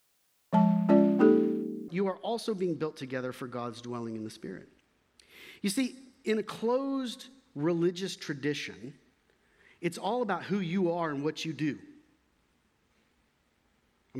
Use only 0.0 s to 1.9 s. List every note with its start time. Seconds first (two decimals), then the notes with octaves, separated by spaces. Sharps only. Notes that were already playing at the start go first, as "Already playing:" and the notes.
0.53 F3 G#3 A5
0.89 G#3 C#4 F4 D5
1.19 A#3 D#4 G4 A4